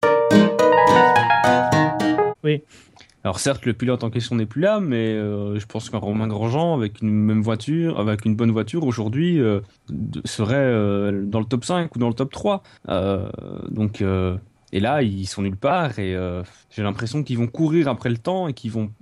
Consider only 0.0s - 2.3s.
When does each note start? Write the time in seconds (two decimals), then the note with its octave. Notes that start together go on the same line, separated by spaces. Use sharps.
0.03 D3 A#4 D5
0.31 F3 G#3 D#4
0.59 D#2 B4 D#5
0.72 A#5
0.77 G#5 B5
0.87 D3 F3 B3
0.96 F#5 A#5
1.16 A#2 G#5
1.23 A#5
1.30 F5 G#5
1.44 F3 B3 F4 D#5 F#5
1.72 D#3
2.00 A#3 D#4
2.18 G#4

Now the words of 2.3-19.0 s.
Oui. Alors certes, le pilote en question n'est plus là, mais euh, je pense qu'un Romain Grosjean, avec une même voiture, avec une bonne voiture, aujourd'hui, euh, serait euh, dans le top 5 ou dans le top 3. Euh, donc, euh, et là, ils sont nulle part, et euh, j'ai l'impression qu'ils vont courir après le temps, et qu'ils vont...